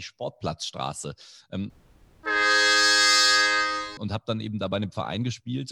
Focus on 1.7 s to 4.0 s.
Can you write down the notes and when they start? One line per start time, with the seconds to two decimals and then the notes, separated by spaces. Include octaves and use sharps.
2.26 D#4 G#4 C5